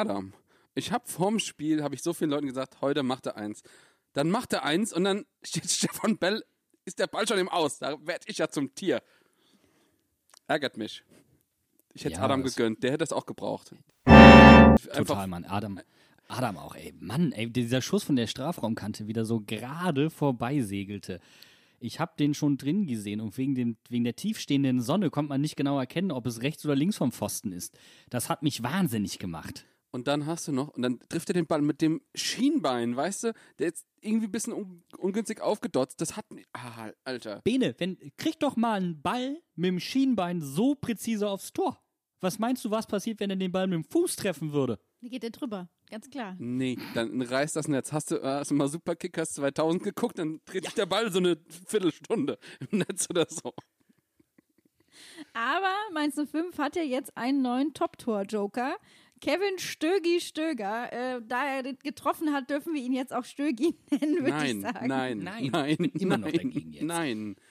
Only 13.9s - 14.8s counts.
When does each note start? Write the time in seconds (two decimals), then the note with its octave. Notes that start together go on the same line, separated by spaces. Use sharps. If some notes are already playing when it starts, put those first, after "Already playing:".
14.09 D2 C#3 G3 A#3 G4 A5